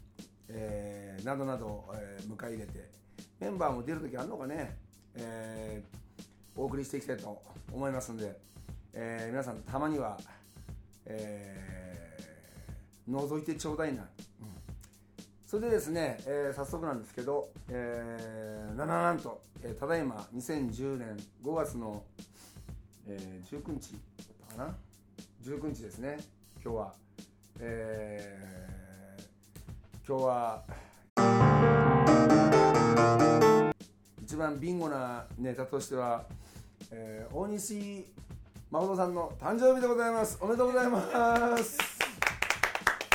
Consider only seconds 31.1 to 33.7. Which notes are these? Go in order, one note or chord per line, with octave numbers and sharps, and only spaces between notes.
A#2 G3
D2
A#3
C3
A#2 D#4
A2 D#3
C3 A4
A#2 A#3
A#2 F4
A#2 D#3
A3 A4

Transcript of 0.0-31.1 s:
えー、などなど、えー、迎え入れてメンバーも出るときあるのかね、えー、お送りしていきたいと思いますんで、えー、皆さんたまには、えー、覗いてちょうだいな、それでですね、えー、早速なんですけど、えー、なななんと、えー、ただいま2010年5月の、えー、19日 かな？19日ですね。今日は、えー、今日は